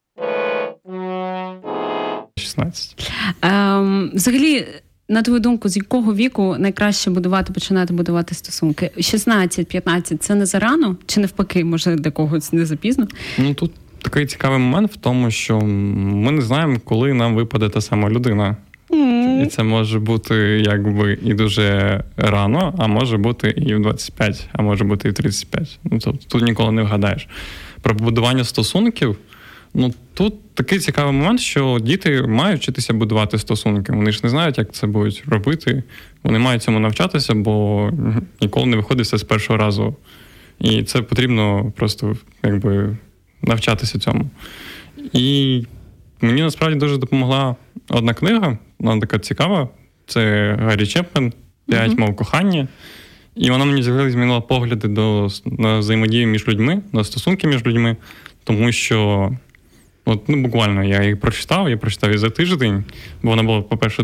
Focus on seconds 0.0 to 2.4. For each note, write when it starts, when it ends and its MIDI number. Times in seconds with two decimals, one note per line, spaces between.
0.18 0.67 51
0.18 0.67 53
0.18 0.67 56
0.18 0.67 57
0.18 0.67 71
0.18 0.67 73
0.88 1.55 54
1.64 2.17 45
1.64 2.17 48
1.64 2.17 53
1.64 2.17 59
1.64 2.17 63
1.64 2.17 68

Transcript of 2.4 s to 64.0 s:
16. Ем, Взагалі, на твою думку, з якого віку найкраще будувати, починати будувати стосунки? 16-15 це не зарано? Чи навпаки, може, для когось не запізно? Ну тут такий цікавий момент в тому, що ми не знаємо, коли нам випаде та сама людина. Mm. І це може бути якби і дуже рано, а може бути і в 25, а може бути і в 35. Ну тобто тут ніколи не вгадаєш. Про побудування стосунків. Ну тут такий цікавий момент, що діти мають вчитися будувати стосунки. Вони ж не знають, як це будуть робити. Вони мають цьому навчатися, бо ніколи не виходить все з першого разу. І це потрібно просто якби навчатися цьому. І мені насправді дуже допомогла одна книга, вона така цікава. Це Гаррі Чепмен «П'ять mm-hmm. мов кохання. І вона мені взагалі змінила погляди до на взаємодію між людьми, на стосунки між людьми, тому що от, ну, буквально я її прочитав, я прочитав її за тиждень, бо вона була, по-перше,